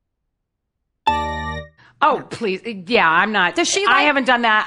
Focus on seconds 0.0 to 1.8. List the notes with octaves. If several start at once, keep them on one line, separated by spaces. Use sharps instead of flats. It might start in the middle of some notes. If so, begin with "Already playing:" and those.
D#2 D5 A5 A#6